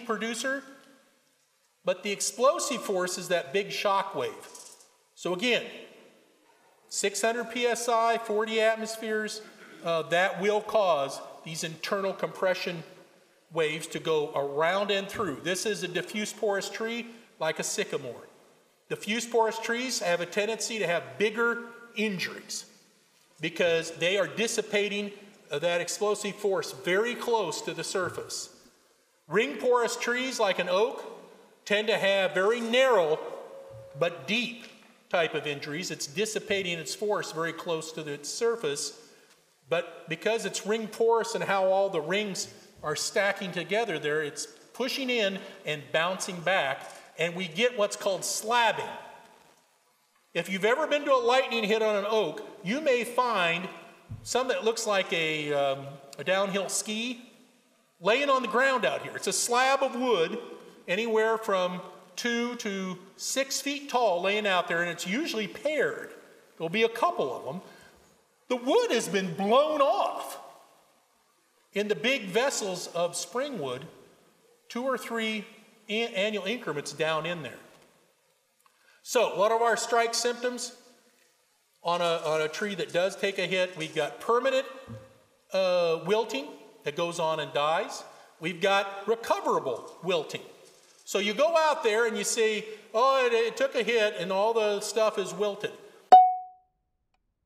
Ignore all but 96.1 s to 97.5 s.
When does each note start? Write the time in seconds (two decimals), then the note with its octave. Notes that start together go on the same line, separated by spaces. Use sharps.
96.12 F#5